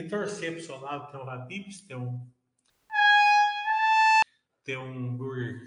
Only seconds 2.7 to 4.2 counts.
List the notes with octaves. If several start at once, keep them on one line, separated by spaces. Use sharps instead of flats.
G#5
A5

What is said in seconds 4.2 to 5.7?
ter um Burger